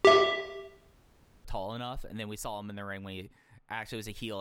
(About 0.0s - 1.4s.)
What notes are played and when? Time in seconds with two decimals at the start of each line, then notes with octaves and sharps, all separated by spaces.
0.05 G4 E5